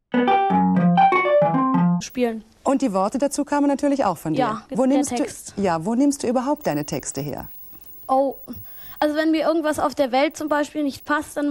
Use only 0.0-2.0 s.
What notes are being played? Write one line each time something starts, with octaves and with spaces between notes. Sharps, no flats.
B3
G4
F#2
F3
G5
F#4
D5
E3
C4
F3